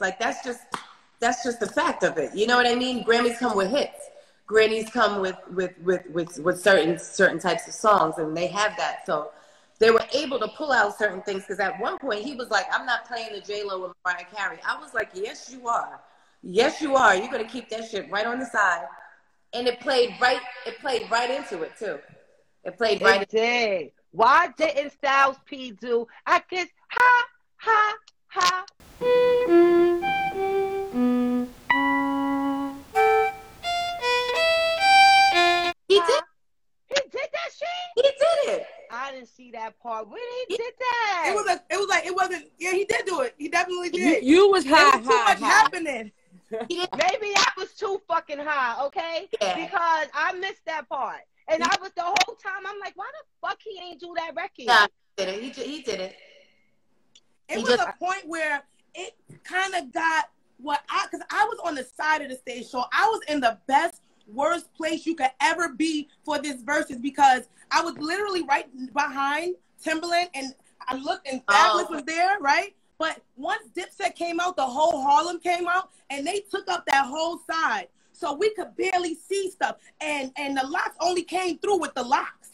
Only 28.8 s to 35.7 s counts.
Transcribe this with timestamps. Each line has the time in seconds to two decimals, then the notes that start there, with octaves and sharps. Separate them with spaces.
29.03 B4
29.49 F4
30.03 G5
30.35 G4
30.94 B3
31.70 C#4 B5
32.95 A4 G5
33.63 F5
34.01 B4
34.35 E5
34.79 G5
35.33 F4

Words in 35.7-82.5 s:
He ha. did. He did that shit. He did it. I didn't see that part. When he He- did that, It was like it was like it wasn't. Yeah, he did do it. He definitely You, did. you was high, was too high, much high. happening. Maybe I was too fucking high, okay? Yeah. Because I missed that part. And I was the whole time, I'm like, why the fuck he ain't do that record? Yeah, he did it. He, ju- he did it. It He was just- a point where it kind of got what I because I was on the side of the stage, so I was in the best worst place you could ever be for this Verzuz because I was literally right behind Timbaland and I looked and Fabolous Oh. was there, right? But once Dipset came out, the whole Harlem came out and they took up that whole side. So we could barely see stuff. And and the LOX only came through with the LOX.